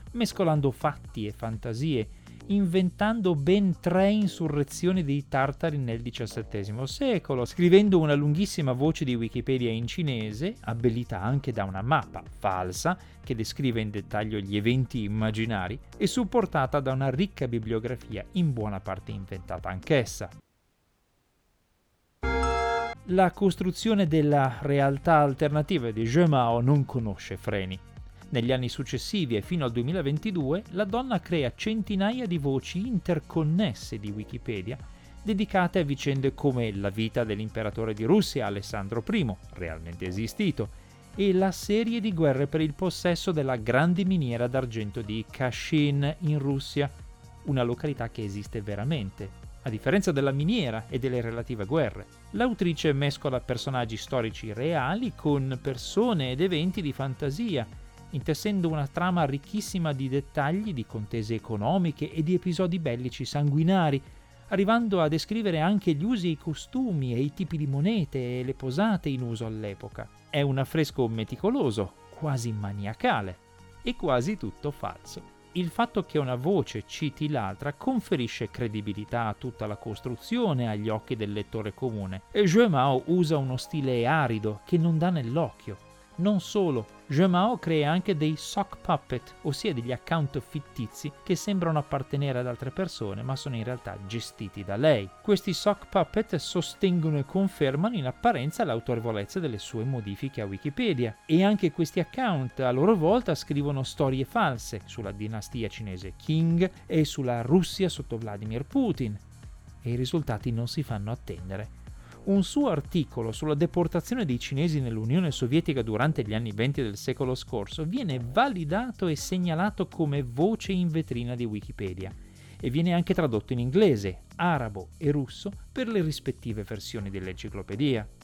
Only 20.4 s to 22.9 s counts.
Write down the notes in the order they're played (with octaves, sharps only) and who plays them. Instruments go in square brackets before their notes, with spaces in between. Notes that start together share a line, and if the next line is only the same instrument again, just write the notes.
[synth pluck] C2 [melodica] A#3 F5 G#5
[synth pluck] E6